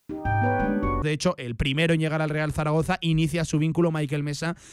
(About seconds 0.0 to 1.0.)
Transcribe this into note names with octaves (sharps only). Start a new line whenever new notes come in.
D#4 G4
G#2 G5
B3 B4 C#5
G3 G#3 A#3 D4
F#1 F#4 C#6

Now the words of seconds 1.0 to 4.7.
De hecho, el primero en llegar al Real Zaragoza inicia su vínculo Michael Mesa